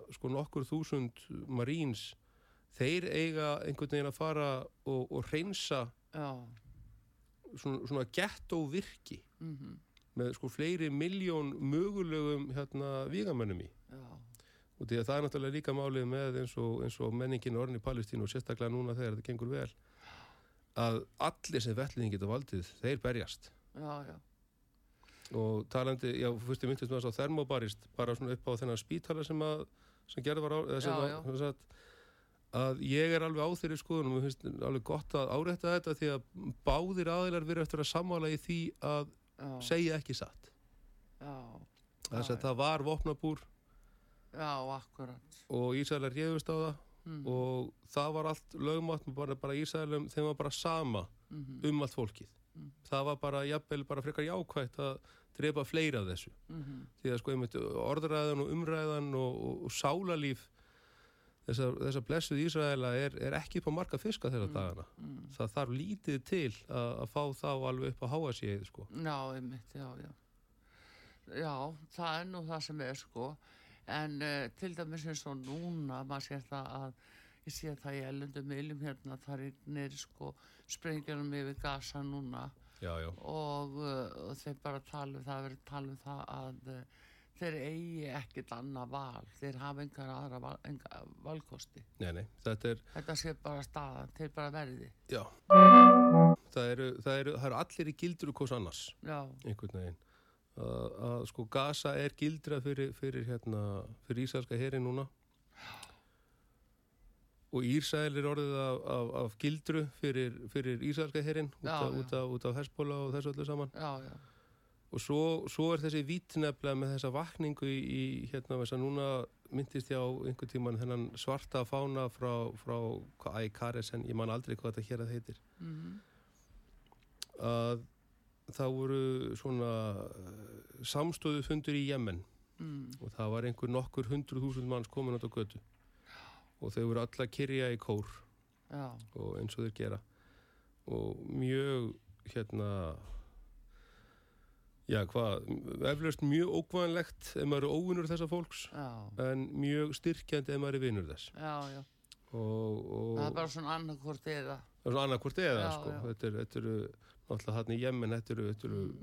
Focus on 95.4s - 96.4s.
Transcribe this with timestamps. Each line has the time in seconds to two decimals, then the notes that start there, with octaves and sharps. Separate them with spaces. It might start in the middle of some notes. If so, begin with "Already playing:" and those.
95.51 F#3 D5
95.70 B3
96.09 E3